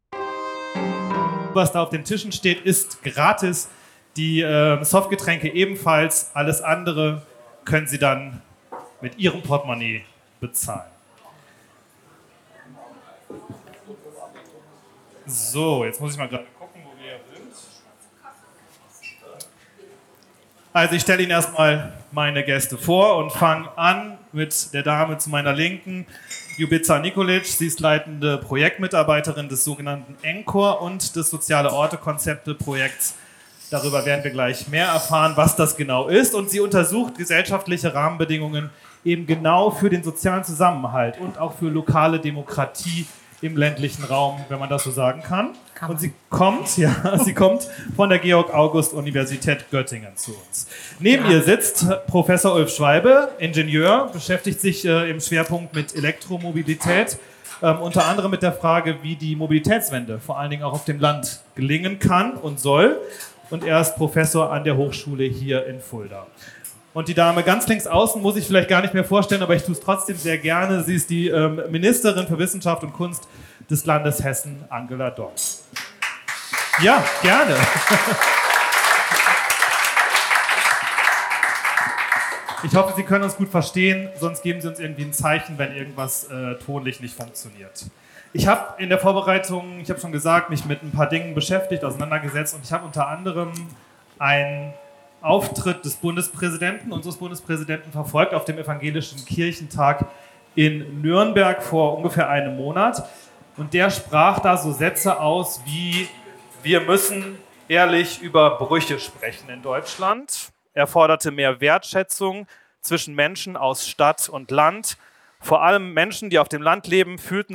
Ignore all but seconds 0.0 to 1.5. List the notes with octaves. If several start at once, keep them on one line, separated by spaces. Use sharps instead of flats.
D#4 G4 C5
F#3 C#4 G4 A4
E3 G3 G4 A#4 B5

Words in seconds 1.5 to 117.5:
was da auf den Tischen steht, ist gratis. Die äh, Softgetränke ebenfalls. Alles andere können Sie dann mit Ihrem Portemonnaie bezahlen. So, jetzt muss ich mal gerade Also ich stelle Ihnen erstmal meine Gäste vor und fange an mit der Dame zu meiner Linken, Jubica Nikolic. Sie ist leitende Projektmitarbeiterin des sogenannten ENCOR und des Soziale Orte Konzepte Projekts. Darüber werden wir gleich mehr erfahren, was das genau ist. Und sie untersucht gesellschaftliche Rahmenbedingungen eben genau für den sozialen Zusammenhalt und auch für lokale Demokratie im ländlichen Raum, wenn man das so sagen kann. kann und sie kommt, ja, sie kommt von der Georg-August-Universität Göttingen zu uns. Neben ja. ihr sitzt Professor Ulf Schwalbe, Ingenieur, beschäftigt sich äh, im Schwerpunkt mit Elektromobilität, ähm, unter anderem mit der Frage, wie die Mobilitätswende vor allen Dingen auch auf dem Land gelingen kann und soll. Und er ist Professor an der Hochschule hier in Fulda. Und die Dame ganz links außen muss ich vielleicht gar nicht mehr vorstellen, aber ich tue es trotzdem sehr gerne. Sie ist die ähm, Ministerin für Wissenschaft und Kunst des Landes Hessen, Angela Dorn. Ja, gerne. Ich hoffe, Sie können uns gut verstehen, sonst geben Sie uns irgendwie ein Zeichen, wenn irgendwas äh, tonlich nicht funktioniert. Ich habe in der Vorbereitung, ich habe schon gesagt, mich mit ein paar Dingen beschäftigt, auseinandergesetzt und ich habe unter anderem ein Auftritt des Bundespräsidenten, unseres Bundespräsidenten, verfolgt auf dem Evangelischen Kirchentag in Nürnberg vor ungefähr einem Monat. Und der sprach da so Sätze aus wie, wir müssen ehrlich über Brüche sprechen in Deutschland. Er forderte mehr Wertschätzung zwischen Menschen aus Stadt und Land. Vor allem Menschen, die auf dem Land leben, fühlten